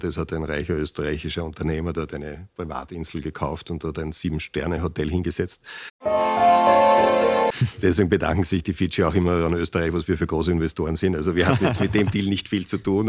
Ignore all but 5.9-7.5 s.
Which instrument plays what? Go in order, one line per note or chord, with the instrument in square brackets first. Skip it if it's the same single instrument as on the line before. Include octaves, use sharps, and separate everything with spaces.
[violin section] A3 C4 F4 A4 [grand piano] D#5
[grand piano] F5
C#5
C5
A#4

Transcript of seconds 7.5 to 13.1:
Deswegen bedanken sich die Fidschi auch immer an Österreich, was wir für große Investoren sind. Also wir hatten jetzt mit dem Deal nicht viel zu tun.